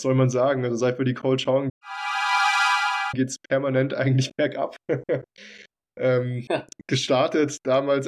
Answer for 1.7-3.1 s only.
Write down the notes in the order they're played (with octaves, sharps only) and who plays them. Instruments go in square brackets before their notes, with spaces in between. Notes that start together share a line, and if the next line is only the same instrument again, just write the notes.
[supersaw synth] G5 G#5 B5 D6 D#6 F6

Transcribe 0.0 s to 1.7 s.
soll man sagen? Also seit wir die Calls schauen,